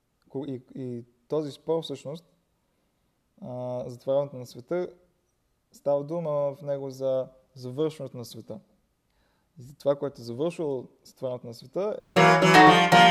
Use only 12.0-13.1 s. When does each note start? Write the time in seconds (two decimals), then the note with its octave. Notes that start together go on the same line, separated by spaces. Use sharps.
12.16 E3 F#3 A#3
12.42 E3 F#3
12.54 D#4 F#4 A4
12.67 F3 G3
12.92 F3 G3 A#3